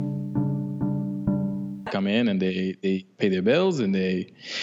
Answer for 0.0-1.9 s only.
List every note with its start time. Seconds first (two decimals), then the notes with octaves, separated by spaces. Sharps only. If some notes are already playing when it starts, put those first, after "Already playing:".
Already playing: C#3 G3 D4
0.35 C#3 G3 D4
0.81 C#3 G3 D4
1.27 C#3 G3 D4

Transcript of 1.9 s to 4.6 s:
they come in and they they pay their bills and they